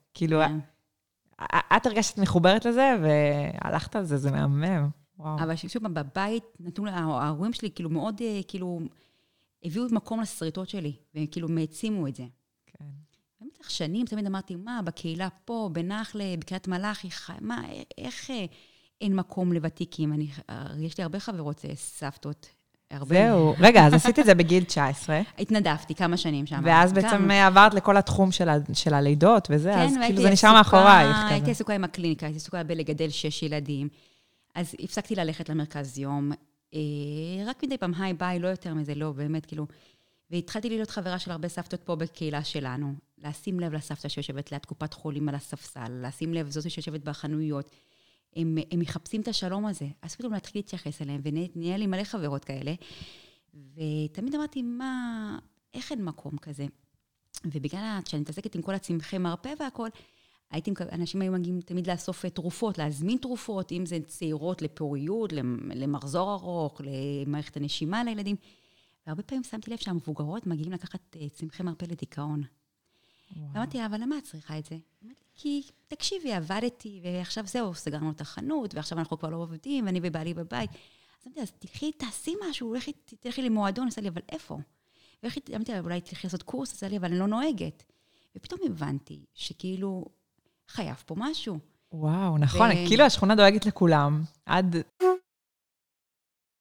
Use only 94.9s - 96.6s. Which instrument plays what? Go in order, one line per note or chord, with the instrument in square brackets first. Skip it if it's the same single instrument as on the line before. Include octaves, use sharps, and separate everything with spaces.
[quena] F#4